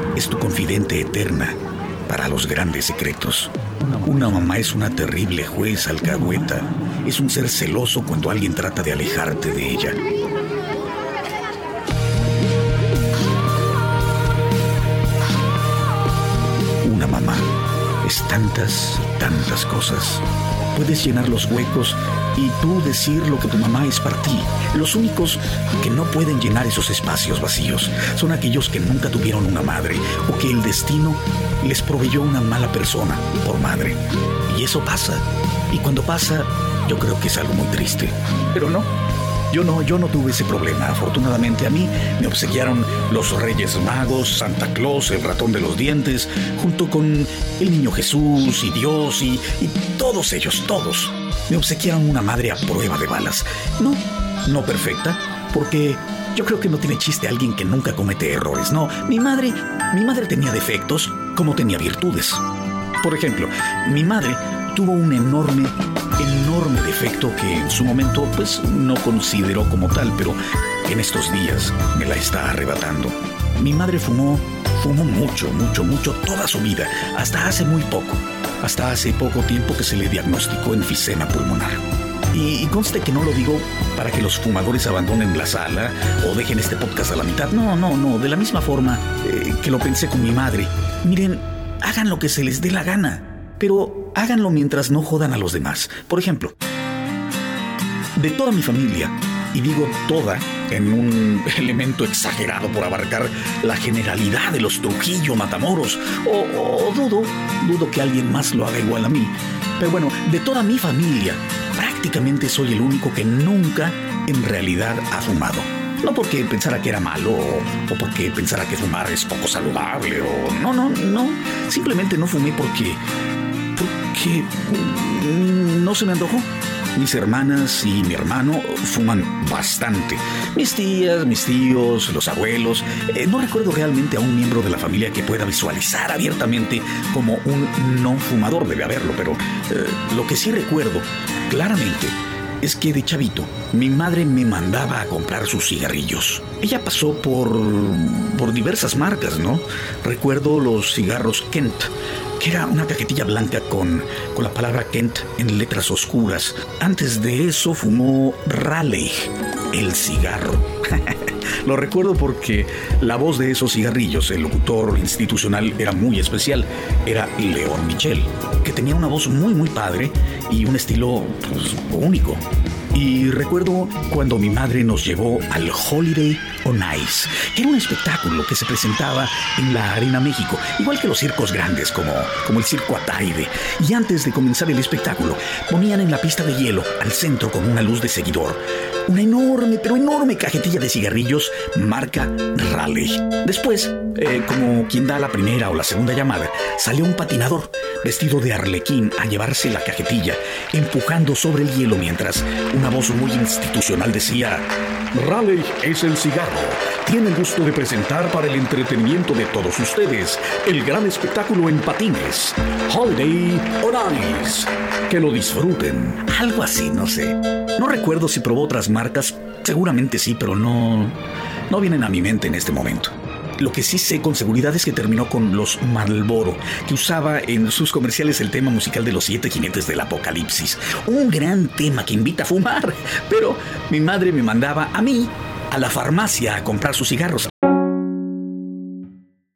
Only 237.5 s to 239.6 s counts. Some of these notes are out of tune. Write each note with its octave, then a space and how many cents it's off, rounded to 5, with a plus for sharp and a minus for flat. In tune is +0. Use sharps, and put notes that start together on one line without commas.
F#3 +0 C#4 +0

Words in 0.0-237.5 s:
Es tu confidente eterna para los grandes secretos. Una mamá es una terrible juez alcahueta. Es un ser celoso cuando alguien trata de alejarte de ella. Tantas, tantas cosas. Puedes llenar los huecos y tú decir lo que tu mamá es para ti. Los únicos que no pueden llenar esos espacios vacíos son aquellos que nunca tuvieron una madre o que el destino les proveyó una mala persona por madre. Y eso pasa. Y cuando pasa, yo creo que es algo muy triste. Pero no, yo no, yo no tuve ese problema. Afortunadamente a mí me obsequiaron los Reyes Magos, Santa Claus, el ratón de los dientes, junto con el niño Jesús y Dios y, y todos ellos, todos. Me obsequiaron una madre a prueba de balas. No, no perfecta, porque Yo creo que no tiene chiste alguien que nunca comete errores. No, mi madre, mi madre tenía defectos como tenía virtudes. Por ejemplo, mi madre tuvo un enorme, enorme defecto que en su momento pues no consideró como tal, pero en estos días me la está arrebatando. Mi madre fumó, fumó mucho, mucho, mucho toda su vida, hasta hace muy poco, hasta hace poco tiempo que se le diagnosticó enfisema pulmonar. Y, conste que no lo digo para que los fumadores abandonen la sala o dejen este podcast a la mitad. No, no, no. De la misma forma eh, que lo pensé con mi madre. Miren, hagan lo que se les dé la gana pero háganlo mientras no jodan a los demás. Por ejemplo, de toda mi familia, y digo toda en un elemento exagerado por abarcar la generalidad de los Trujillo Matamoros, o, dudo, dudo que alguien más lo haga igual a mí. Pero bueno, de toda mi familia, prácticamente soy el único que nunca en realidad ha fumado. No porque pensara que era malo o, o, porque pensara que fumar es poco saludable o no, no, no. Simplemente no fumé porque que no se me antojó. Mis hermanas y mi hermano fuman bastante. Mis tías, mis tíos, los abuelos. Eh, no recuerdo realmente a un miembro de la familia que pueda visualizar abiertamente como un no fumador. Debe haberlo, pero eh, lo que sí recuerdo claramente es que de chavito mi madre me mandaba a comprar sus cigarrillos. Ella pasó por, por diversas marcas, ¿no? Recuerdo los cigarros Kent, que era una cajetilla blanca con, con la palabra Kent en letras oscuras. Antes de eso fumó Raleigh, el cigarro. Lo recuerdo porque la voz de esos cigarrillos, el locutor institucional, era muy especial. Era León Michel, que tenía una voz muy, muy padre y un estilo pues, único. Y recuerdo cuando mi madre nos llevó al Holiday on Ice, que era un espectáculo que se presentaba en la Arena México, igual que los circos grandes como, como el Circo Ataide. Y antes de comenzar el espectáculo, ponían en la pista de hielo, al centro con una luz de seguidor, una enorme, pero enorme cajetilla de cigarrillos marca Raleigh. Después, eh, como quien da la primera o la segunda llamada, salió un patinador vestido de arlequín a llevarse la cajetilla, empujando sobre el hielo mientras una voz muy institucional decía, Raleigh es el cigarro. Tiene el gusto de presentar para el entretenimiento de todos ustedes el gran espectáculo en patines, Holiday on Ice. Que lo disfruten. Algo así, no sé. No recuerdo si probó otras marcas, seguramente sí, pero no, no vienen a mi mente en este momento. Lo que sí sé con seguridad es que terminó con los Marlboro, que usaba en sus comerciales el tema musical de los siete jinetes del apocalipsis. Un gran tema que invita a fumar. Pero mi madre me mandaba a mí a la farmacia a comprar sus cigarros.